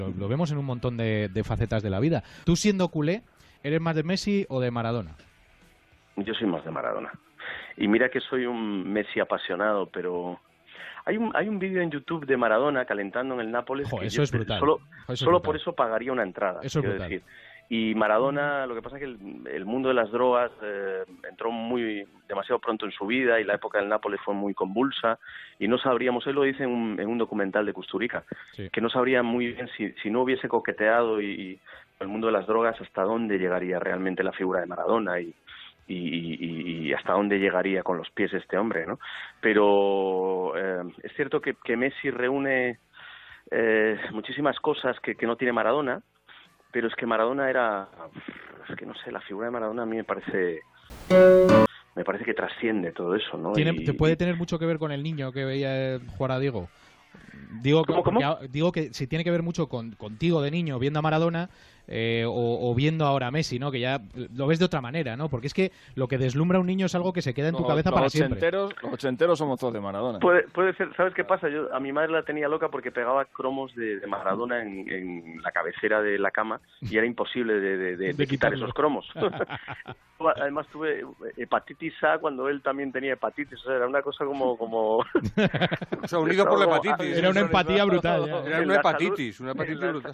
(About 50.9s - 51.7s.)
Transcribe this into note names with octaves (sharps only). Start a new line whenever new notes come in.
F#3
A2 D4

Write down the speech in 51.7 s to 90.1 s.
me parece que trasciende todo eso, ¿no? ¿Tiene, ¿Te puede tener mucho que ver con el niño que veía jugar a Diego? Digo, digo que si tiene que ver mucho con, contigo de niño viendo a Maradona eh, o, viendo ahora a Messi, ¿no? Que ya lo ves de otra manera, ¿no? Porque es que lo que deslumbra a un niño es algo que se queda en tu cabeza para siempre. Los ochenteros somos todos de Maradona. Puede, puede ser, ¿sabes qué pasa? Yo a mi madre la tenía loca porque pegaba cromos de, Maradona en, la cabecera de la cama y era imposible de, quitar esos cromos. Además tuve hepatitis A cuando él también tenía hepatitis, o sea, era una cosa como... como... o sea, unido por la hepatitis. Era una empatía brutal. Era una hepatitis, una hepatitis brutal.